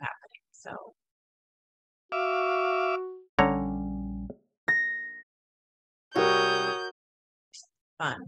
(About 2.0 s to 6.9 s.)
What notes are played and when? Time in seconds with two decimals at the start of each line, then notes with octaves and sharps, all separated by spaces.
2.12 F#4 E5 F5 D6
3.39 A#1 D3 G3 C#4 C#5 A#5
4.68 A#6
6.16 C2 F#4 A#4 C#5 D#6 G6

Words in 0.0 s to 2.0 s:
happening. So